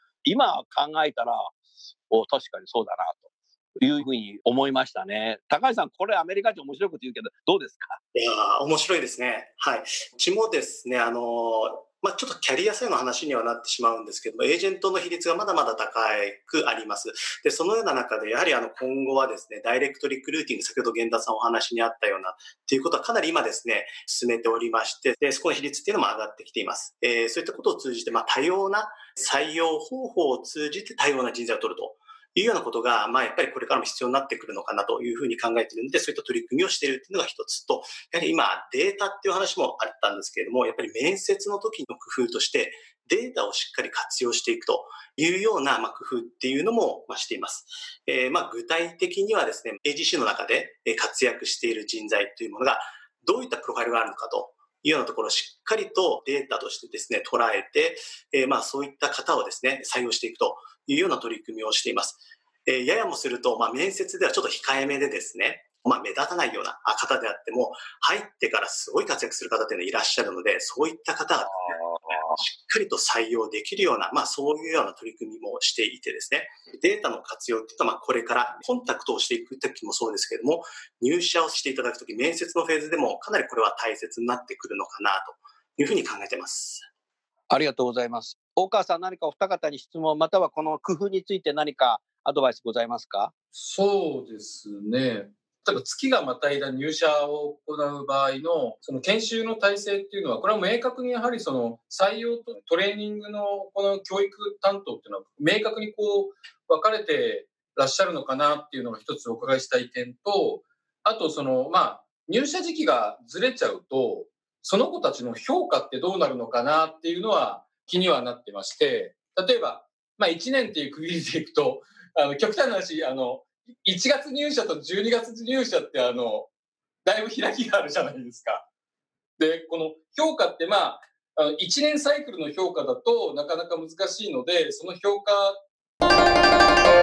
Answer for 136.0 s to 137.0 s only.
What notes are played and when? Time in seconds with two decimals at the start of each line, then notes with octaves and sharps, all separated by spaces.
136.02 F4
136.10 G4
136.18 F4
136.26 G4
136.36 F4
136.43 G4
136.52 F4
136.60 G4
136.68 F4
136.77 G4
136.85 F3 F4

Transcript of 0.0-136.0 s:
今考えたら、お確かにそうだなというふうに思いましたね。高橋さん、これアメリカ人面白いこと言うけど、どうですか？いや面白いですね。はい。うちもですね、あのまあ、ちょっとキャリア性の話にはなってしまうんですけども、エージェントの比率がまだまだ高くあります。で、そのような中で、やはりあの今後はですね、ダイレクトリクルーティング、先ほど源田さんお話にあったような、っていうことはかなり今ですね、進めておりまして、で、そこの比率っていうのも上がってきています。えー、そういったことを通じて、まあ、多様な採用方法を通じて多様な人材を取ると。いうようなことが、まあやっぱりこれからも必要になってくるのかなというふうに考えているので、そういった取り組みをしているっていうのが一つと、やはり今データっていう話もあったんですけれども、やっぱり面接の時の工夫としてデータをしっかり活用していくというような、まあ、工夫っていうのも、まあ、しています。えー、まあ具体的にはですね、AGC の中で活躍している人材というものが どういったプロファイルがあるのかというようなところをしっかりとデータとしてですね、捉えて、えー、まあそういった方をですね、採用していくというような取り組みをしています。えー、ややもすると、まあ、面接ではちょっと控えめでですね、まあ、目立たないような方であっても、入ってからすごい活躍する方っていうのはいらっしゃるので、そういった方が、ね、しっかりと採用できるような、まあ、そういうような取り組みもしていてですね、データの活用っていうのは、まあ、これからコンタクトをしていくときもそうですけれども、入社をしていただくとき、面接のフェーズでもかなりこれは大切になってくるのかなというふうに考えています。ありがとうございます。大川さん、何かお二方に質問、またはこの工夫について何かアドバイスございますか？そうですね。例えば月がまたいだ入社を行う場合の、その研修の体制っていうのは、これは明確にやはりその採用とトレーニングのこの教育担当っていうのは、明確にこう分かれてらっしゃるのかなっていうのが一つお伺いしたい点と、あとその、まあ、入社時期がずれちゃうと、その子たちの評価ってどうなるのかなっていうのは気にはなってまして、例えば、まあ1年っていう区切りでいくと、あの、極端な話、あの、1月入社と12月入社ってあの、だいぶ開きがあるじゃないですか。で、この評価ってまあ、1年サイクルの評価だとなかなか難しいので、その評価